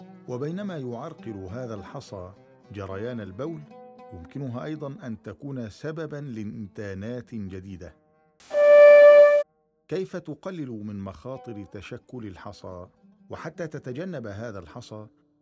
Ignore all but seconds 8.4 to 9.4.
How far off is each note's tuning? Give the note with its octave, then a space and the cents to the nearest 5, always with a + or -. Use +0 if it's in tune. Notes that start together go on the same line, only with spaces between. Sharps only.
D5 -5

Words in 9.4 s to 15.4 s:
كيف تقلل من مخاطر تشكل الحصى؟ وحتى تتجنب هذا الحصى